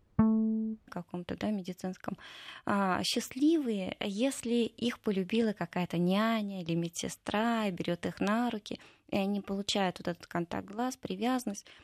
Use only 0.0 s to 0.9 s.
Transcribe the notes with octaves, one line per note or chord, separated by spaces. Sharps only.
A3